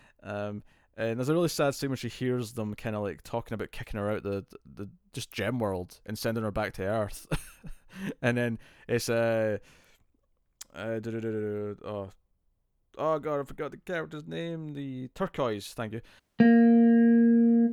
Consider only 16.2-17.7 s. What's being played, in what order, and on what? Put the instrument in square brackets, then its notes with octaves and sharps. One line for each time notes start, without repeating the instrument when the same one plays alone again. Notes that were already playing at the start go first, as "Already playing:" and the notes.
[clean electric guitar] A#3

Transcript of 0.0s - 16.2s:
Um, and there's a really sad scene when she hears them kind of like talking about kicking her out the, the just Gem World and sending her back to Earth, and then it's uh, uh oh. Oh god I forgot the character's name the turquoise thank you.